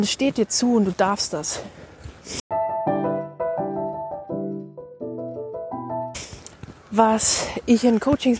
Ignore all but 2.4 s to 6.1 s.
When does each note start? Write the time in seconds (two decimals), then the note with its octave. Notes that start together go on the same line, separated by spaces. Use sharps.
2.51 E5 A5
2.69 E5 A5
2.86 D3 G3 E4 D5 G5
3.04 B4 E5
3.40 B4 E5
3.57 D3 G3 E4 D5 G5
3.76 E5 A5
3.93 E5 A5
4.11 D5 G5
4.29 D3 G3 E4 B4 E5
4.77 B4
5.00 B2 B3 E4 A4 D5
5.18 B4 E5
5.36 A4 D5
5.54 B4 E5
5.71 B2 B3 E4 G5 B5
5.90 E5 A5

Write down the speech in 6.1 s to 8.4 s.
was ich in Coachings